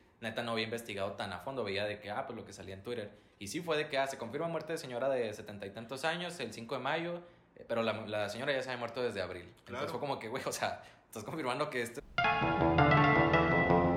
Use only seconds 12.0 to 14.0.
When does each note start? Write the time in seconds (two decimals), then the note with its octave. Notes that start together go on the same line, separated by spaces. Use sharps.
12.18 F5
12.24 A3 G#5
12.42 E2
12.61 E2
12.78 D3 F5
12.91 E5
12.97 A3
13.04 F5
13.16 E2
13.33 E3 E5
13.52 F2
13.70 F2